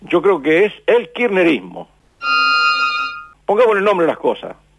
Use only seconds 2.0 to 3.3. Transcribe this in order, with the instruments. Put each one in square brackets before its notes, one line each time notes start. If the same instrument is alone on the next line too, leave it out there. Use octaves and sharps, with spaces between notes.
[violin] D#6 F6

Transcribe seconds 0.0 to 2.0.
yo creo que es el kirchnerismo.